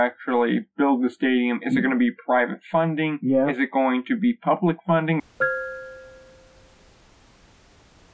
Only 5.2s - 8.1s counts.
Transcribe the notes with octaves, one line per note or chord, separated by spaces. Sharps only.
C5 F6 G#6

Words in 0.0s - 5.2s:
actually build the stadium? Is it going to be private funding? Yeah. Is it going to be public funding?